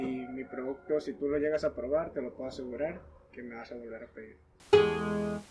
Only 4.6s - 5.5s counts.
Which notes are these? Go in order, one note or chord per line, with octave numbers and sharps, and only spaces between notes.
E2 G#3 G#4